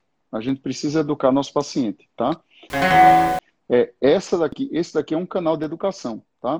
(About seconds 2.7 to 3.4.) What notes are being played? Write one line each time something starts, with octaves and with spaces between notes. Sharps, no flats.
C#3
F#3
E2